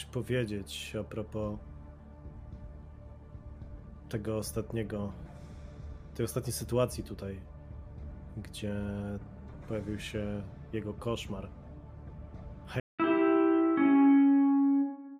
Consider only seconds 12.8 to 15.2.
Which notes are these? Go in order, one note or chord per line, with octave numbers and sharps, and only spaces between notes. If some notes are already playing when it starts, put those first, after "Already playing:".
E4 G4
C#4